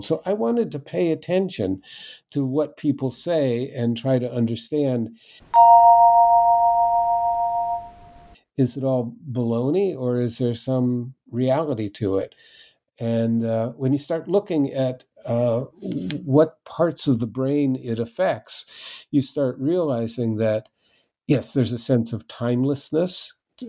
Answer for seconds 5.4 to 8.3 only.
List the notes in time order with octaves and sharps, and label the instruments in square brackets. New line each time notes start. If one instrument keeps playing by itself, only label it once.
[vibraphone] F5 A#5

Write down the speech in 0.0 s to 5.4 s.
So I wanted to pay attention to what people say and try to understand